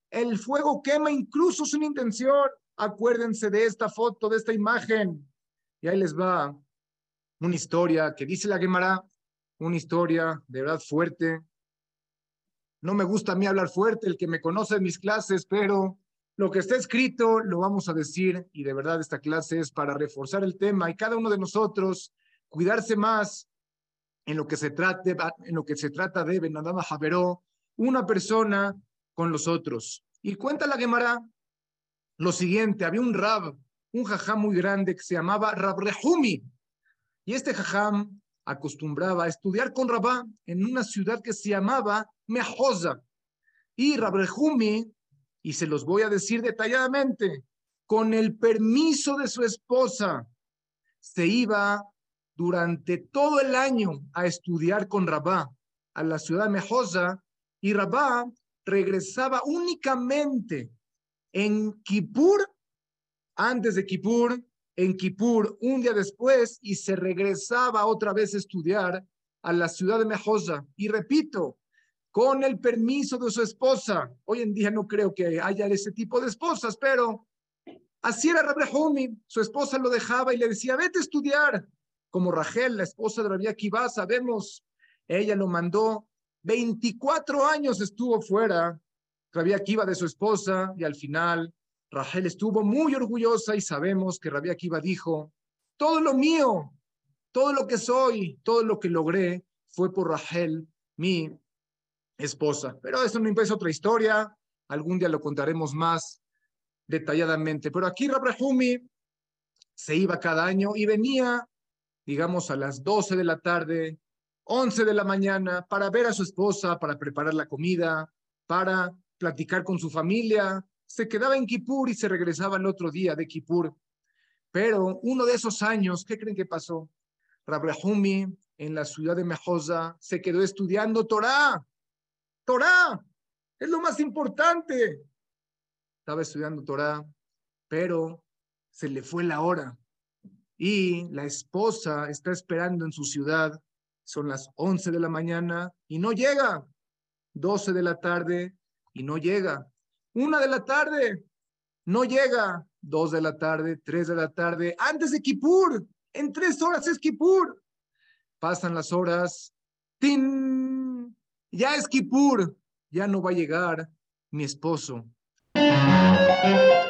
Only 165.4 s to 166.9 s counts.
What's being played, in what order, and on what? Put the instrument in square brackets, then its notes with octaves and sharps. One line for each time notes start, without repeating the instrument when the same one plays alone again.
[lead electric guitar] D4
C#3
F#2
C#5
F#5
G3
C5
F5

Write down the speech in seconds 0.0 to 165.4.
El fuego quema incluso sin intención. Acuérdense de esta foto, de esta imagen. Y ahí les va una historia que dice la Gemara una historia de verdad fuerte. No me gusta a mí hablar fuerte, el que me conoce en mis clases, pero lo que está escrito lo vamos a decir y de verdad esta clase es para reforzar el tema y cada uno de nosotros cuidarse más en lo que se trate, en lo que se trata de Benadama Javeró, una persona con los otros. Y cuenta la Gemara lo siguiente, había un rab, un jajam muy grande que se llamaba Rab Rehumi, y este jajam acostumbraba a estudiar con Rabá en una ciudad que se llamaba Mejosa. Y Rabrejumi, y se los voy a decir detalladamente, con el permiso de su esposa, se iba durante todo el año a estudiar con Rabá a la ciudad de Mejosa y Rabá regresaba únicamente en Kippur, antes de Kippur, en Kippur un día después y se regresaba otra vez a estudiar a la ciudad de Mejosa. Y repito, con el permiso de su esposa. Hoy en día no creo que haya ese tipo de esposas, pero así era Rabbi Su esposa lo dejaba y le decía, vete a estudiar. Como Rachel, la esposa de Rabbi Akiva, sabemos, ella lo mandó. 24 años estuvo fuera Rabbi Akiva de su esposa y al final Rachel estuvo muy orgullosa y sabemos que Rabia Akiva dijo, todo lo mío, todo lo que soy, todo lo que logré fue por Rachel, mi esposa. Pero eso no es otra historia, algún día lo contaremos más detalladamente. Pero aquí Rabrahumi se iba cada año y venía, digamos, a las 12 de la tarde, 11 de la mañana, para ver a su esposa, para preparar la comida, para platicar con su familia, se quedaba en Kippur y se regresaba el otro día de Kippur. Pero uno de esos años, ¿qué creen que pasó? Rabrahumi en la ciudad de Mejosa se quedó estudiando Torah. Torah es lo más importante. Estaba estudiando Torah, pero se le fue la hora. Y la esposa está esperando en su ciudad. Son las 11 de la mañana y no llega. 12 de la tarde y no llega. Una de la tarde, no llega. Dos de la tarde, tres de la tarde, antes de Kippur. En tres horas es Kippur. Pasan las horas. ¡Tin! Ya es Kippur. Ya no va a llegar mi esposo.